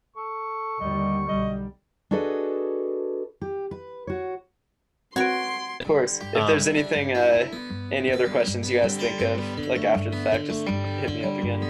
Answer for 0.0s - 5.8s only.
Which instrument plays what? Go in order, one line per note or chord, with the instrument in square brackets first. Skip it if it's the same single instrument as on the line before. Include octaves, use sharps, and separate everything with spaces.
[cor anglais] A4 [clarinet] C#6
[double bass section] D#2 D3 G3 [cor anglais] D#5
[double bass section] B1 G3 [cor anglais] D#5
[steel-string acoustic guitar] D4 F#4 G#4 A4 B4 D#5
G4
B4
F#4 C#5
[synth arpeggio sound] C4 B4 [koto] F#4 C#5 [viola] C6 [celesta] G#6 D7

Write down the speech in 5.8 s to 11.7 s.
of course. If Um, there's anything, uh, any other questions you guys think of, like after the fact, just hit me up again.